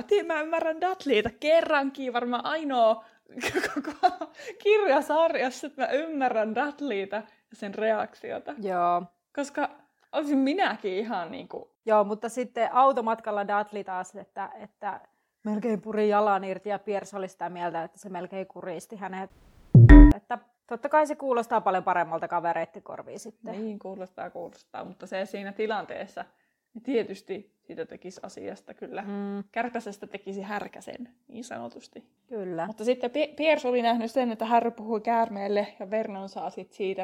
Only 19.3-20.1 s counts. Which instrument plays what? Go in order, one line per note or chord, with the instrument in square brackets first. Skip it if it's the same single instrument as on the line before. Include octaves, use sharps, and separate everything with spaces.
[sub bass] A#2
[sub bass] E1 [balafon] D4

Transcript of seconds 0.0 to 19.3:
Tii, mä ymmärrän Dudleyta kerrankin, varmaan ainoa koko kirjasarjassa, että mä ymmärrän Dudleyta ja sen reaktiota. Joo. Koska olisin minäkin ihan niin kuin... Joo, mutta sitten automatkalla Dudley taas, että, että melkein puri jalan irti ja Piers oli sitä mieltä, että se melkein kuristi hänet.